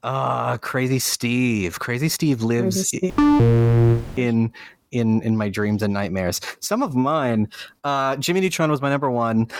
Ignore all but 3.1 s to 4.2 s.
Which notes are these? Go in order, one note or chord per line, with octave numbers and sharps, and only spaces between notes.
D4
A#2